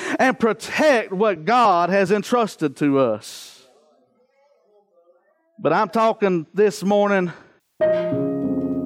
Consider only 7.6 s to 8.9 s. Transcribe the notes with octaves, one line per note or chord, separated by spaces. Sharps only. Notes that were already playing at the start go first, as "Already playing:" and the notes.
F3 D#5
C#3
F2